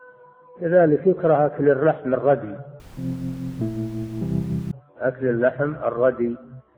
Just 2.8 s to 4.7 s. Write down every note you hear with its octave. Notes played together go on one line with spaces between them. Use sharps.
C3 F3 C4
A#2 A3 E4
E2 C3 E3 G3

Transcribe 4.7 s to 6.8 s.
أكل اللحم الردي